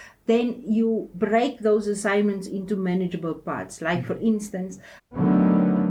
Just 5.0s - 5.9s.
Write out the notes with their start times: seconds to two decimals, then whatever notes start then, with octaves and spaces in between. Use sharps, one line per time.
5.14 D3 D#3 F#3 A3 B3